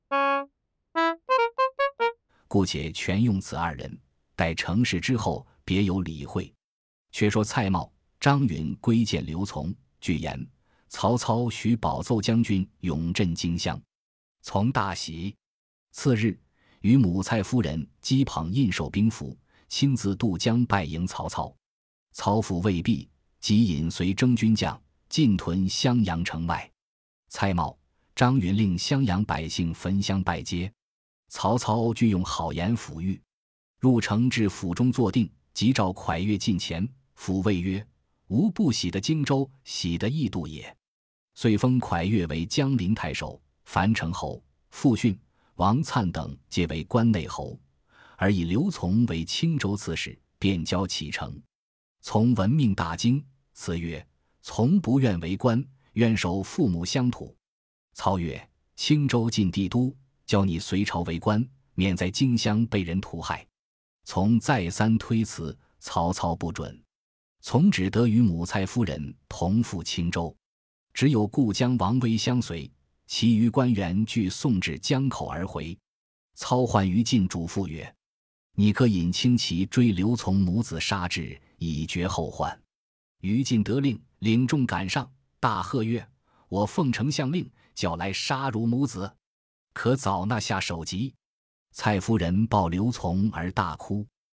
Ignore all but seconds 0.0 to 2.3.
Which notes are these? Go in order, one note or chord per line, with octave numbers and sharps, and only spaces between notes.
C#4
E4
C5
A#4
C5
C#5
A#4